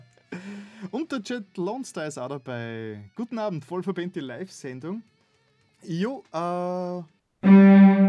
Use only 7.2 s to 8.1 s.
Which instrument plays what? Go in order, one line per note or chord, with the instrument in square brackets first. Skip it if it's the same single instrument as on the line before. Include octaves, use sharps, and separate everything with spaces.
[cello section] G3